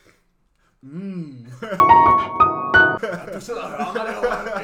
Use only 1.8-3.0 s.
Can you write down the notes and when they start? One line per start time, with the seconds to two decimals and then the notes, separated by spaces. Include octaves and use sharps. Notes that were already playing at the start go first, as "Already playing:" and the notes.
Already playing: C#6
1.89 A#5
2.06 C#6
2.40 D#6
2.74 F#6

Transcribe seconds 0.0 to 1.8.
Mm.